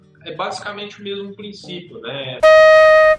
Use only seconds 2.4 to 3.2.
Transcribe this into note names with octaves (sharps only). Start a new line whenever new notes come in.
D#5